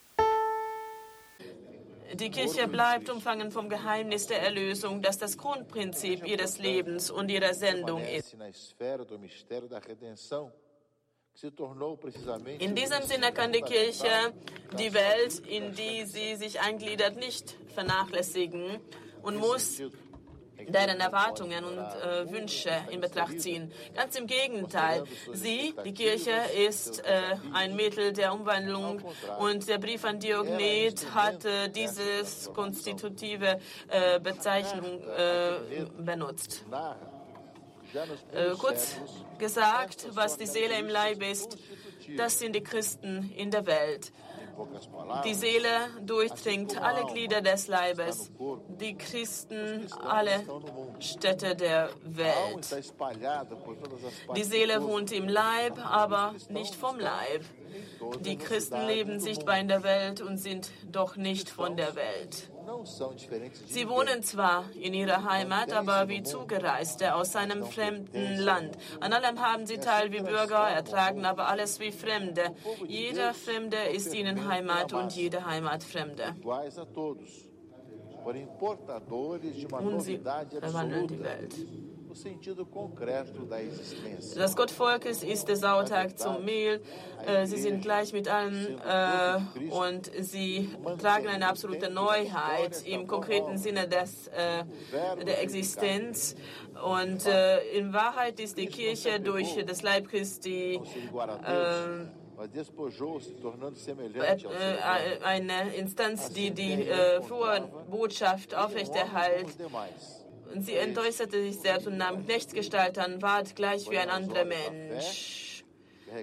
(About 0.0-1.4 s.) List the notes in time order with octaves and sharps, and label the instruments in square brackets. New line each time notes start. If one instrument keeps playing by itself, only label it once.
[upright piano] A4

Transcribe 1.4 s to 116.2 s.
Die Kirche bleibt umfangen vom Geheimnis der Erlösung, das das Grundprinzip ihres Lebens und ihrer Sendung ist. In diesem Sinne kann die Kirche die Welt, in die sie sich eingliedert, nicht vernachlässigen und muss deren Erwartungen und äh, Wünsche in Betracht ziehen. Ganz im Gegenteil. Sie, die Kirche, ist äh, ein Mittel der Umwandlung und der Brief an Diognet hat äh, diese konstitutive äh, Bezeichnung äh, benutzt. Äh, kurz gesagt, was die Seele im Leib ist, das sind die Christen in der Welt. Die Seele durchdringt alle Glieder des Leibes, die Christen, alle Städte der Welt. Die Seele wohnt im Leib, aber nicht vom Leib. Die Christen leben sichtbar in der Welt und sind doch nicht von der Welt. Sie wohnen zwar in ihrer Heimat, aber wie Zugereiste aus einem fremden Land. An allem haben sie teil wie Bürger, ertragen aber alles wie Fremde. Jeder Fremde ist ihnen Heimat und jede Heimat Fremde. Und sie verwandeln die Welt. Das Gottvolkes ist der Sauerteig zum Mehl. Äh, sie sind gleich mit allen äh, und sie tragen eine absolute Neuheit im konkreten Sinne des, äh, der Existenz. Und äh, in Wahrheit ist die Kirche durch das Leib Christi äh, eine Instanz, die die äh, frohe Botschaft aufrechterhält und sie entäußerte sich selbst und nahm Knechtsgestalt an, ward gleich wie ein anderer Mensch.